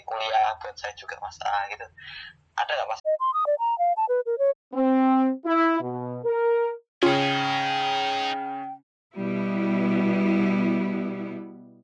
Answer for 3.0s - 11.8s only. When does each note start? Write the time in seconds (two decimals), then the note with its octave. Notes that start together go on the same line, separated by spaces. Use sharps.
3.05 D#5
3.20 C6
3.34 D#6
3.47 D5
3.59 A#5
3.79 F5
3.97 A5
4.09 B4
4.26 A#4
4.39 C#5
4.74 C4
5.46 E4
5.80 B2
6.24 A#4
7.03 C#3 C#4 D#4 F4 G#4 G5
9.17 B2 G3 B3 E4